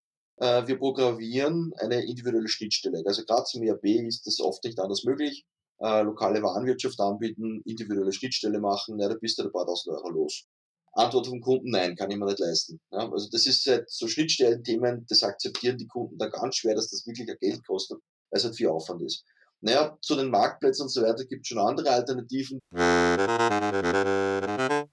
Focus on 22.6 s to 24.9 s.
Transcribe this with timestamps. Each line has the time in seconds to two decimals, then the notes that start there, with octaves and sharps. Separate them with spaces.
22.74 F2
23.17 G2
23.27 A#2
23.38 A#2
23.50 G#2
23.60 G#2
23.71 G2
23.82 F2
23.93 G2
24.04 G2
24.41 G2
24.47 G#2
24.57 C3
24.69 D3